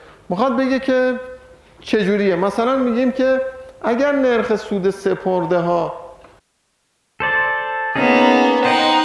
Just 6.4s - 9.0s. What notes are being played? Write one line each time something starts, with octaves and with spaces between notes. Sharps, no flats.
A4 C5 D5
A#3 B3 C#4 D#4 G#4
D#4 C5 D#5 F#5 G5